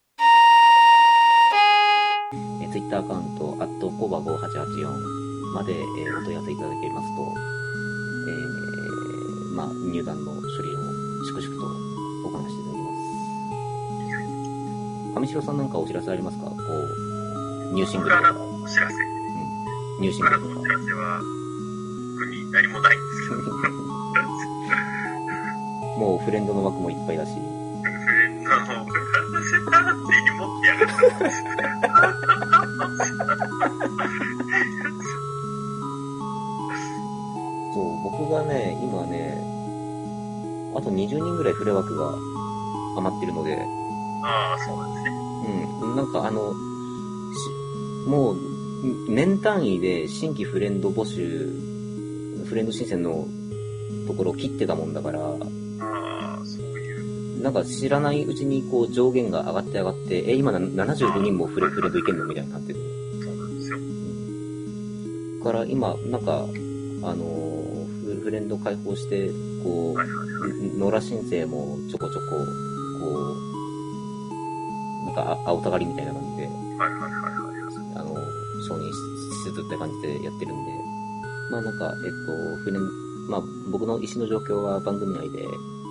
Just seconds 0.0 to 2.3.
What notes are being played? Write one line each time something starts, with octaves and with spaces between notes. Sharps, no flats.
A#5
G#4